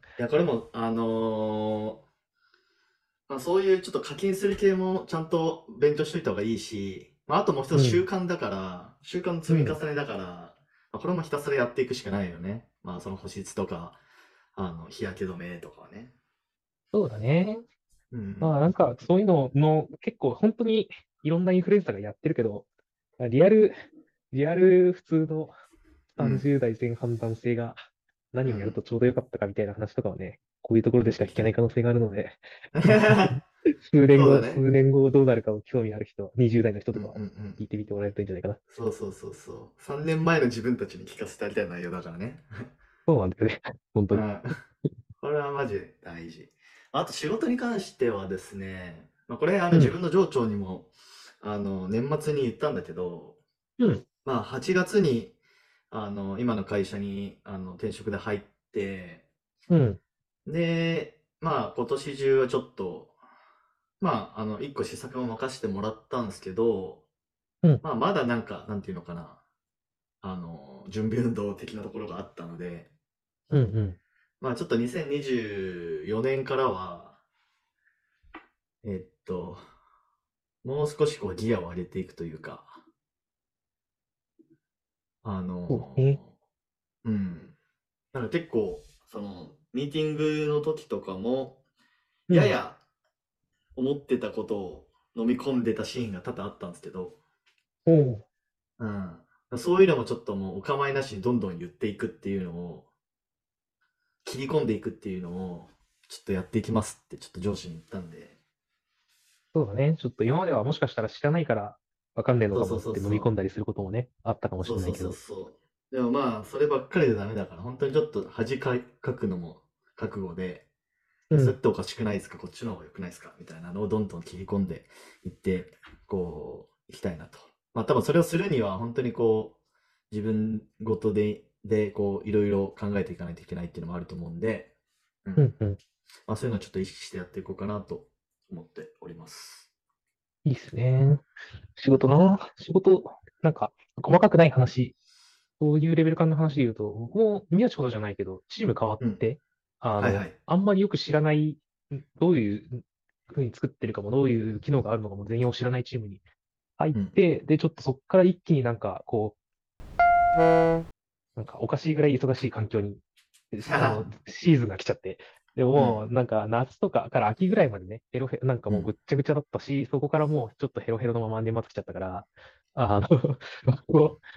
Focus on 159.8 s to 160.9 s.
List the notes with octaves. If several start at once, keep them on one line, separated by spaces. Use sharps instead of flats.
F5
E3